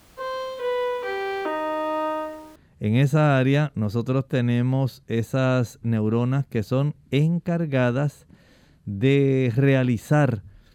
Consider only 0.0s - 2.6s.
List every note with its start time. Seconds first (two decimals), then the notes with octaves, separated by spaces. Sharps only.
0.18 C5
0.61 B4
1.04 G4
1.45 D#4